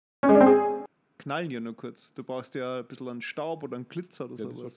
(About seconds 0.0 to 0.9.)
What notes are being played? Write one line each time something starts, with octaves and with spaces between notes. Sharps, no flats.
C#4
G#3
D4
C4
G#4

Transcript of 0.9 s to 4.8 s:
knallen ja nur kurz. Du brauchst ja ein bisschen an Staub oder an Glitzer oder ja, das sowas.